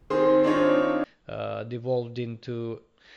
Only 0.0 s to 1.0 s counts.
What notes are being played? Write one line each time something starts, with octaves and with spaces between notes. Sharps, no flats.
D#3 C4 G#4 C5 C6
C4 D4 D#4 F4 C#5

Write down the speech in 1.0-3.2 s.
uh, devolved into